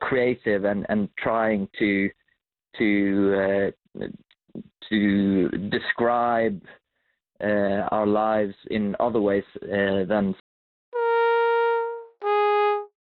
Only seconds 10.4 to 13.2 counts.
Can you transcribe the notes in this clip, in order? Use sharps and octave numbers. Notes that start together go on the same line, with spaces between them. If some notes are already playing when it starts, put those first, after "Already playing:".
A#4
G#4